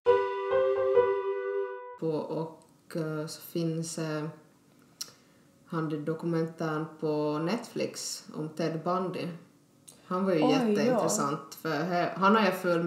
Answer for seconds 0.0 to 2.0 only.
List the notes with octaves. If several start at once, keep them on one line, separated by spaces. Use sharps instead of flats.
G4 B4
C5
C5
B4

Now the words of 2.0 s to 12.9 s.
på och eh, så finns uh, han dokumentären på Netflix om Ted Bundy. Han var ju Oj, jätteintressant för här, han har jag följt